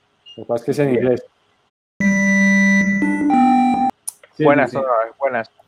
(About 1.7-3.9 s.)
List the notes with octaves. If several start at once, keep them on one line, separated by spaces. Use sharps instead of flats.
G3 B6
D4
B3 G5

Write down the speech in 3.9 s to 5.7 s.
Sí, buenas, sí, sí. buenas,